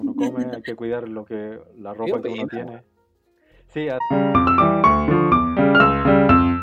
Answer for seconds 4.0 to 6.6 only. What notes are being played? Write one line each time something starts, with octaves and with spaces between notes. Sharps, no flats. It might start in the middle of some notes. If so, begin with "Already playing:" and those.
Already playing: A#5
C#3 G3
F2 D6
E6
E3 G3 D6
D2 C#6
D3 F3
E2 D6
C#3 G3
F6
C#2 E6
C#3 G3
F2 E6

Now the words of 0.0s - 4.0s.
uno come, hay que cuidar lo que la ropa que uno tiene. Sí, ha